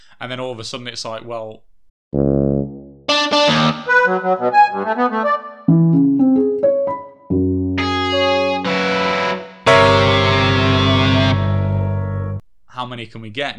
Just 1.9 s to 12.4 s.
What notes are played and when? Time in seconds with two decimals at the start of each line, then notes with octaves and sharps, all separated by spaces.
2.14 C#2
3.09 D4
3.33 D4
3.48 D#2
3.88 B4
4.06 F#3
4.22 F#3
4.38 B2
4.53 G#5
4.70 G2
4.85 A3
4.97 B3
5.11 A3
5.24 D5
5.68 E3
5.93 C#3
6.19 C4
6.36 G#4
6.63 C#5
6.87 B5
7.30 F#2
7.79 G#4
8.13 C#5
8.66 F#3 E4 B4
9.67 G1 C3 A#4 C#5 E5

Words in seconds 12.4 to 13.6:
how many can we get?